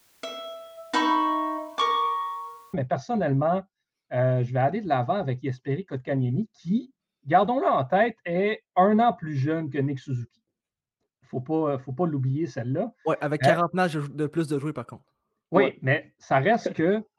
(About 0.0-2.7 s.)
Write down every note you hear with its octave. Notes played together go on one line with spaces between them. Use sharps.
E5
D#4 E5 B5 C#6
A#4 C#6 D6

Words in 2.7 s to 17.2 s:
mais personnellement, je vais aller de l'avant avec Jesperi Kotkaniemi, qui, gardons-le en tête, est un an plus jeune que Nick Suzuki. Il ne faut pas, faut pas l'oublier, celle-là. Ouais, avec Euh, 40 matchs de, de plus de jouer, par contre. Oui, Ouais. mais ça reste que,